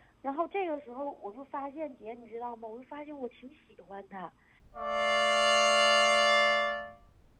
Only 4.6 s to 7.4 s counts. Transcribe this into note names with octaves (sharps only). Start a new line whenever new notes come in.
A3 D5 F5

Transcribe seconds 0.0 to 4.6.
然后这个时候我就发现姐，你知道吗？我就发现我挺喜欢他，